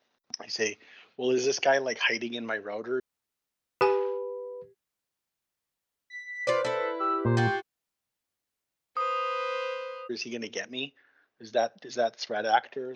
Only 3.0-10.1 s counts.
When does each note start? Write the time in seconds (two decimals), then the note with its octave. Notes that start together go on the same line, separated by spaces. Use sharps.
3.81 G4 B4 G#5
6.10 B6
6.47 F4 B4 C5 D5
6.65 E4 A4 B4
7.00 G4 E6
7.25 A#2 C5
7.37 F4 F#4 G5
8.97 B4 C5 D#6